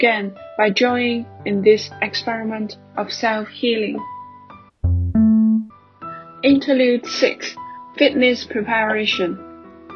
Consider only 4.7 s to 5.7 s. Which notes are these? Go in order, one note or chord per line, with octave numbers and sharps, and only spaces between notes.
F2
A3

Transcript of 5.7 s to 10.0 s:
Interlude 6 Fitness Preparation